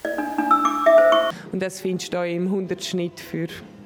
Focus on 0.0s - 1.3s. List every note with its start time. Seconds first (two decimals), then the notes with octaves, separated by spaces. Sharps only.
0.05 D5
0.18 D4
0.39 D4
0.51 E6
0.65 D6
0.86 E5
0.98 C5
1.12 C#6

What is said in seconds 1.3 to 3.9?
Und das findest du da im 100 Schnitt für